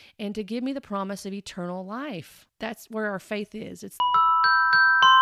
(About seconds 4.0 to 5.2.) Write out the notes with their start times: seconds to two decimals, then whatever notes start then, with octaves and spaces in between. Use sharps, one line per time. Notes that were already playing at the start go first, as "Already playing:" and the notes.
Already playing: B5
4.14 E6
4.44 G6
4.73 G6
5.02 C6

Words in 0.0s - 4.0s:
and to give me the promise of eternal life. That's where our faith is. It's